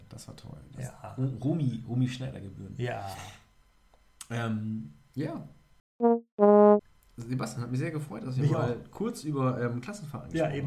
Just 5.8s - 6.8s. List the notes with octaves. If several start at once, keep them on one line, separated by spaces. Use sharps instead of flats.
A#3
G#3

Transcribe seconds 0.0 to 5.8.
Das war toll. Das Ja. Romi, Romi Schneider-Gebühren. Ja. Ähm, ja.